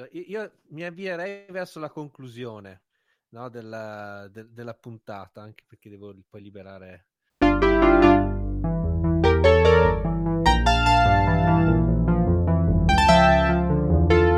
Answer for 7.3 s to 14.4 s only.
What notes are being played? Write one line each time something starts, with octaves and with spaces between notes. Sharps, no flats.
G1 D4 F4
G1 E4 G4
G1 D4 F4
G2 D4 F4
G1
G1
E3
E2
E3
E2 G4 A#4
E2 A4 C#5
E2 A#4 D5
G1
E3
E3
A#1 G5 A#5
A#1 F5 A5
A#1 F5 A5
G2
E3
E3
A#1
A#1
F3
F2
E3
G1
C#2 G5
A5
F3 E5 G5
C#2
F3
D3
E2
E2 F4 A4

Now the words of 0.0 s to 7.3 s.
Io, io mi avvierei verso la conclusione no, della, del- della puntata, anche perché devo poi liberare